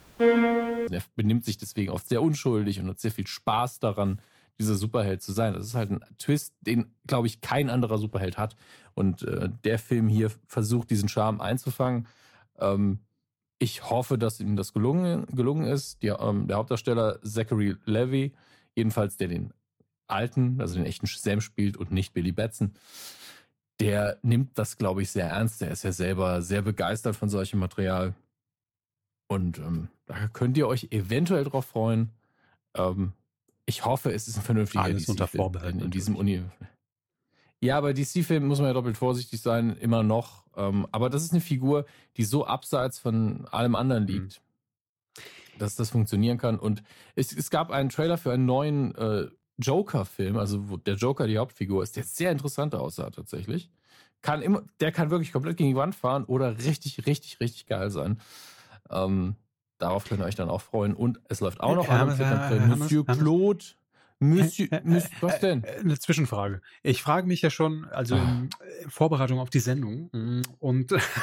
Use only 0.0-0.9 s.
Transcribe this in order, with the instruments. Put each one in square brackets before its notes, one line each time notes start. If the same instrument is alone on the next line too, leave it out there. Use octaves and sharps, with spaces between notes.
[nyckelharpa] A#3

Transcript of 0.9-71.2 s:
Und er benimmt sich deswegen oft sehr unschuldig und hat sehr viel Spaß daran, dieser Superheld zu sein. Das ist halt ein Twist, den, glaube ich, kein anderer Superheld hat. Und äh, der Film hier versucht, diesen Charme einzufangen. Ähm, ich hoffe, dass ihm das gelungen, gelungen ist. Die, ähm, der Hauptdarsteller Zachary Levy, jedenfalls der den alten, also den echten Sam spielt und nicht Billy Batson, der nimmt das, glaube ich, sehr ernst. Der ist ja selber sehr begeistert von solchem Material. Und ähm, da könnt ihr euch eventuell drauf freuen. Ähm, ich hoffe, es ist ein vernünftiger Alles unter Vorbehalt in, in diesem Uni. Ja, bei DC-Filmen muss man ja doppelt vorsichtig sein, immer noch. Ähm, aber das ist eine Figur, die so abseits von allem anderen liegt, mhm. dass das funktionieren kann. Und es, es gab einen Trailer für einen neuen äh, Joker-Film, also wo der Joker die Hauptfigur ist, der sehr interessant aussah tatsächlich. Kann immer, der kann wirklich komplett gegen die Wand fahren oder richtig, richtig, richtig geil sein. Ähm, darauf könnt ihr euch dann auch freuen. Und es läuft auch noch an äh, Monsieur Claude. Monsieur, Monsieur, was denn? Eine Zwischenfrage. Ich frage mich ja schon, also in Vorbereitung auf die Sendung mm, und